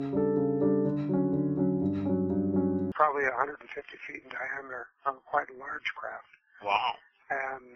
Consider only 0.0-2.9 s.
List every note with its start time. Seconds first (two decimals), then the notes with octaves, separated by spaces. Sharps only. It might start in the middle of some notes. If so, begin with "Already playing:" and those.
Already playing: C#3
0.13 G3 D4 A4
0.36 C#3
0.61 G3 D4 A4
0.85 D3
1.09 F#3 C#4
1.33 D3
1.57 F#3 C#4
1.81 G2
2.05 F#3 C#4
2.30 G2
2.53 F#3 C#4